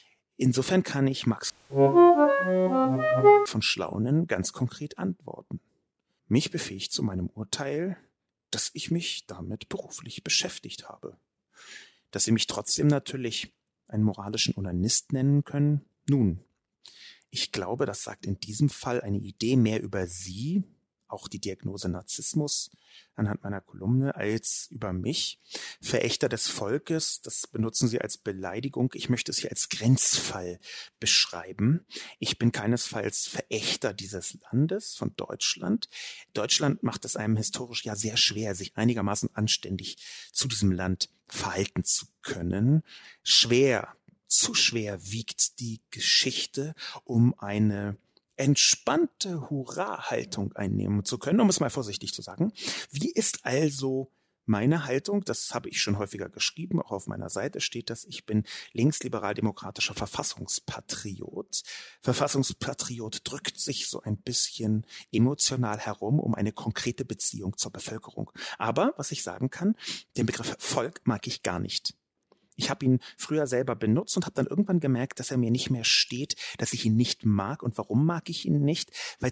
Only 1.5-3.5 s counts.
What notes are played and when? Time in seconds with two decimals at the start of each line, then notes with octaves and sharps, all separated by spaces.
1.73 C#3
1.93 F4
2.14 D4
2.26 C#5
2.41 F#3
2.69 C4
2.85 C3
2.98 D#5
3.12 C3
3.23 G#4